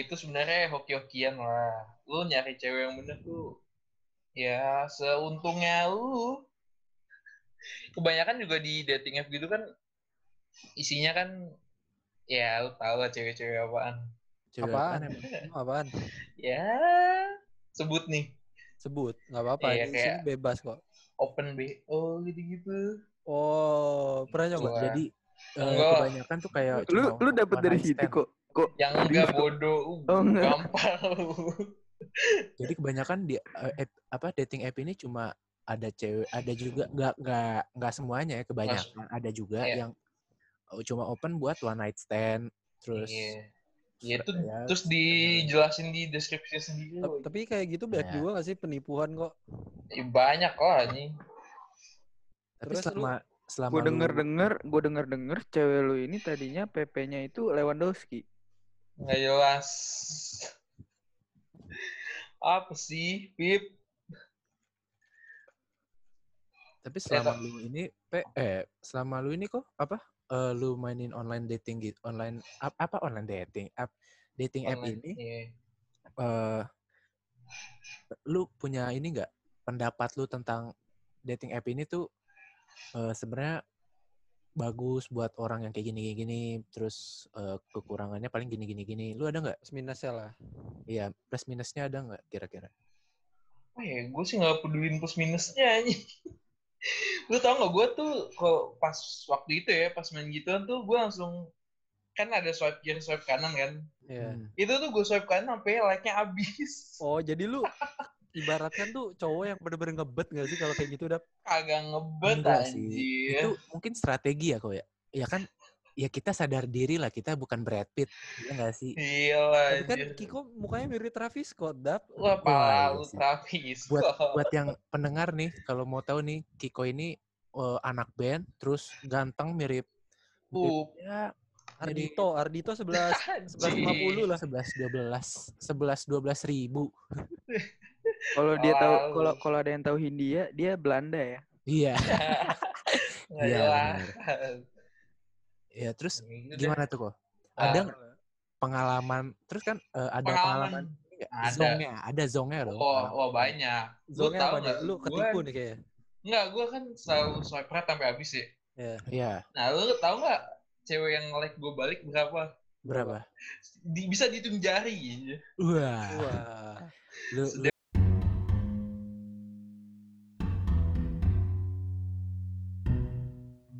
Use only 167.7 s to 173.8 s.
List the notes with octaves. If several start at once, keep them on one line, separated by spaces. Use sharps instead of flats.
F#2
F#2
G#2
F#2
E2
E2
F#2
B2